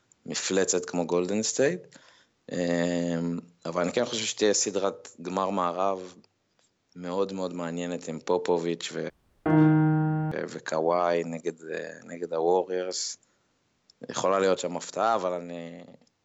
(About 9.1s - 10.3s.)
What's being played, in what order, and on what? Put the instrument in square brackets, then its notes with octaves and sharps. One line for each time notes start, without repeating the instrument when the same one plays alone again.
[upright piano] D#3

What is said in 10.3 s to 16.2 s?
וקוואי נגד, נגד הווריירס. יכולה להיות שם הפתעה, אבל אני,